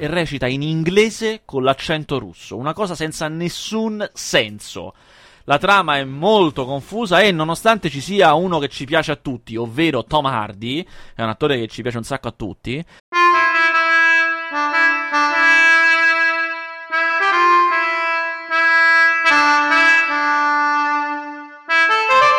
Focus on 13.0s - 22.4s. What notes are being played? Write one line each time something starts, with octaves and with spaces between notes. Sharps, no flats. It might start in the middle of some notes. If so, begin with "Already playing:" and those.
F4
E4
E4
E4
D4
E4
D4
E4
E4
G4
F4
E4
E4
E4
D4
E4
D4
E4
A4
C5
D5